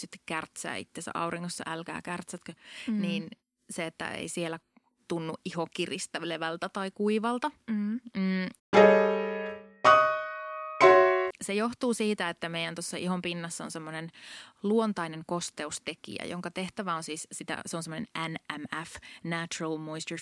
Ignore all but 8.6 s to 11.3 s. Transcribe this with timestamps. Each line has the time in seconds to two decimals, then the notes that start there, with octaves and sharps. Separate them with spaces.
8.73 G3 G#4 A4 C#5 D#5
9.84 D#5 C#6 D#6 F#6
10.81 F#4 C#5 E5 C6 C#7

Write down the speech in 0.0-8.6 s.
sitten kärtsää itsensä auringossa, älkää kärtsätkö, mm. niin se, että ei siellä tunnu iho kiristävältä tai kuivalta. Mm. Mm,